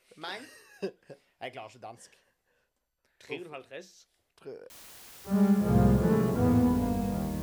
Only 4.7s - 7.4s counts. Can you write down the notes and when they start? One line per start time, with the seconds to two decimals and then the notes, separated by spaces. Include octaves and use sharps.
5.29 G3 G#3
5.62 C2 F2 A2 F3 G#3 A#3
6.02 G2 C3 E3 F#3 G#3 A3
6.35 A1 E2 G#2 E3 A#3 B3
6.67 G1 A#3
7.10 D#2 D#3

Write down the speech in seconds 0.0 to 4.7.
Man. Jeg klarer ikke dansk. 350. Prøv.